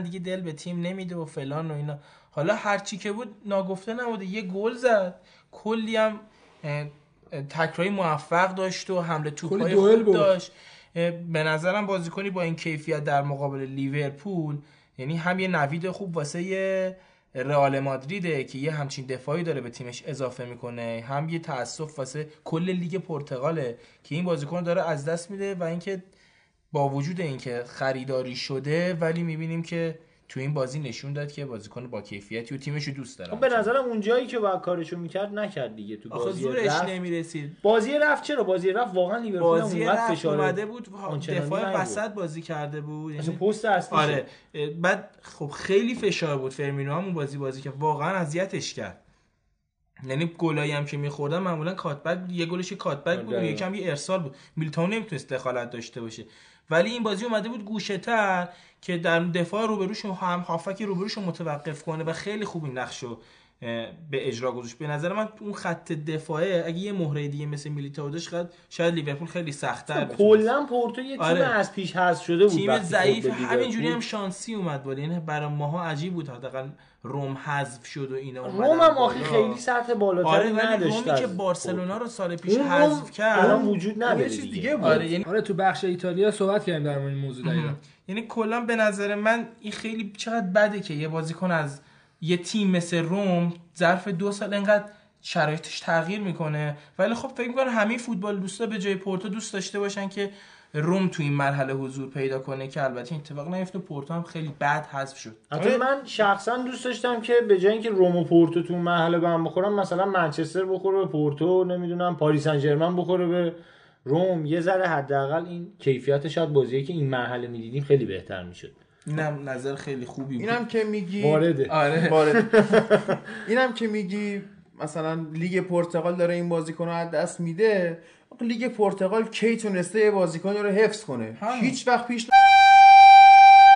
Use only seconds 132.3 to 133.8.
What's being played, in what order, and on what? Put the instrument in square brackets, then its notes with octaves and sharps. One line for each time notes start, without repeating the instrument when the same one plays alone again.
[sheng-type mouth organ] G5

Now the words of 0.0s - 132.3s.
دیگه دل به تیم نمیده و فلان و اینا. حالا هرچی که بود ناگفته نبوده. یه گل زد. کلی هم تکراری موفق داشت و حمله توپای خوب. داشت. به نظرم بازیکنی با این کیفیت در مقابل لیورپول یعنی هم یه نوید خوب واسه یه رئال مادریده که یه همچین دفاعی داره به تیمش اضافه می‌کنه. هم یه تاسف واسه کل لیگ پرتغاله که این بازیکن داره از دست میده و اینکه با وجود اینکه خریداری شده ولی می‌بینیم که تو این بازی نشون داد که بازیکن با کیفیتی و تیمش رو دوست داره خب به نظرم اون جایی که باید کارشو می‌کرد نکرد دیگه تو بازی زورش رفت. نمی‌رسید. بازی رفت چرا؟ بازی رفت واقعا لیورپول اونقدر رفت فشار اومده بود دفاع. وسط بازی کرده بود اصلا یعنی- پست اصلی آره بعد خب خیلی فشار بود فرمینو هم اون بازی بازی که واقعا اذیتش کرد. یعنی گلایی هم که میخوردن معمولا کاتبک یه گلش یه کاتبک بود و آره. یکم یه ارسال بود. میلتون نمی‌تونست دخالت داشته باشه. ولی این بازی اومده بود گوشه تر که در دفاع روبروش هم هافک روبروش رو متوقف کنه و خیلی خوب این نقشو اه، به اجرا گذاشت به نظر من اون خط دفاعه اگه یه مهره دیگه مثل میلیتائو داشت شاید- شاید لیورپول خیلی سخت‌تر بتونه کلا پورتو یه تیم آره. از پیش حذف شده بود تیم وقتی ضعیف همینجوری. هم شانسی اومد بالا یعنی برای ماها عجیب بود حداقل روم حذف شد و اینا روم هم آخه. خیلی سطح بالاتری آره ولی نداشت رومی که بارسلونا رو سال پیش حذف الان کرد وجود اون نداره یه چیز دیگه. دیگه بود آره یعنی آره تو بخش ایتالیا صحبت کردیم در مورد این موضوع دقیقا یعنی کلا به نظر من این خیلی چقدر بده که یه بازیکن از یه تیم مثل روم ظرف دو سال انقدر شرایطش تغییر می‌کنه. ولی خب فکر می‌کنم همه فوتبال دوستا به جای پورتو دوست داشته باشن که روم تو این مرحله حضور پیدا کنه که البته این اتفاق نیفته. پورتو هم خیلی بد حذف شد. حتی آره. من شخصا دوست داشتم که به جای اینکه روم و پورتو تو اون مرحله به هم بخورن مثلا منچستر بخوره به پورتو نمی‌دونم پاریس سن ژرمن بخوره به روم. یه ذره حداقل این کیفیت شاید بازیه که این مرحله می‌دیدیم خیلی بهتر می‌شد. اینم نظر خیلی خوبی بود. اینم که میگی وارده. آره. وارد اینم که میگی مثلا لیگ پرتغال داره این بازیکن رو از دست میده لیگ پرتغال کی تونسته یه بازیکنی رو حفظ کنه؟ همون. هیچ وقت پیش